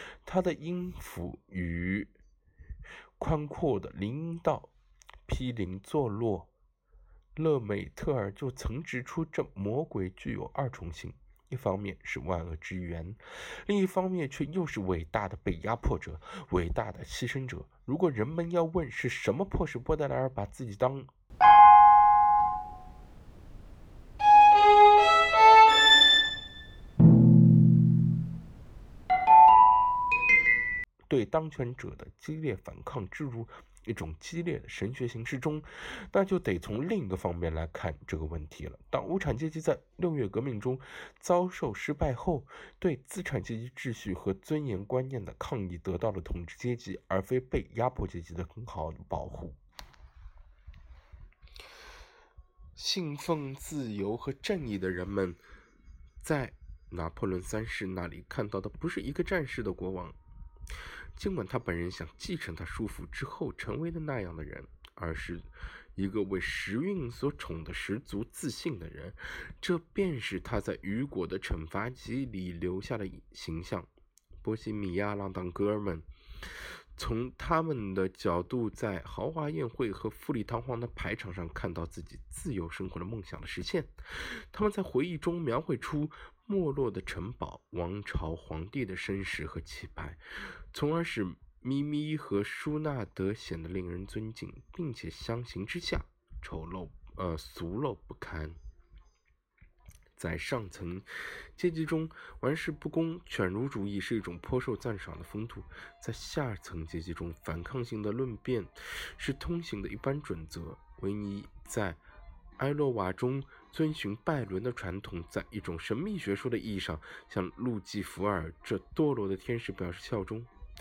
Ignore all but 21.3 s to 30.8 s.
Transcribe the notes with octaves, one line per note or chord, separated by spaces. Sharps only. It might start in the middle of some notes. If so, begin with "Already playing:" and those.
F#5 G#5 C6
G#5
G#4
E5
A4
A6
B2 E3 A3
F#5
A5
B5
D#7
C7
B6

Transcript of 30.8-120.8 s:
对当权者的激烈反抗置入一种激烈的神学形式中，那就得从另一个方面来看这个问题了。当无产阶级在六月革命中遭受失败后，对资产阶级秩序和尊严观念的抗议得到了统治阶级而非被压迫阶级的很好的保护。信奉自由和正义的人们，在拿破仑三世那里看到的不是一个战士的国王。尽管他本人想继承他叔父之后成为的那样的人，而是一个为时运所宠的十足自信的人，这便是他在雨果的惩罚集里留下的形象。波西米亚浪荡哥儿们从他们的角度，在豪华宴会和富丽堂皇的排场上看到自己自由生活的梦想的实现。他们在回忆中描绘出没落的城堡、王朝、皇帝的身世和气派，从而使咪咪和舒纳德显得令人尊敬，并且相形之下丑陋呃俗陋不堪。在上层阶级中，玩世不恭、犬儒主义是一种颇受赞赏的风度；在下层阶级中，反抗性的论辩是通行的一般准则。维尼在埃洛瓦中遵循拜伦的传统，在一种神秘学说的意义上，向路基福尔这堕落的天使表示效忠。